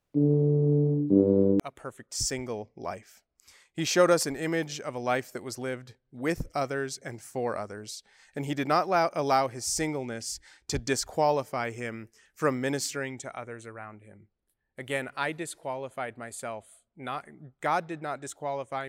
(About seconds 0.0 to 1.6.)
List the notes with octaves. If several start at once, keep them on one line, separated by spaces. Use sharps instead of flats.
D3
G2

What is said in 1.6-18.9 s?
a perfect single life. He showed us an image of a life that was lived with others and for others. And he did not allow, allow, his singleness to disqualify him from ministering to others around him. Again, I disqualified myself not God did not disqualify